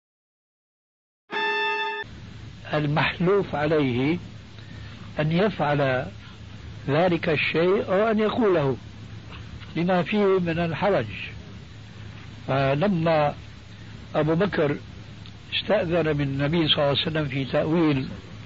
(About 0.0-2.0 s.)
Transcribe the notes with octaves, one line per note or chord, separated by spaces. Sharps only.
G#4 A5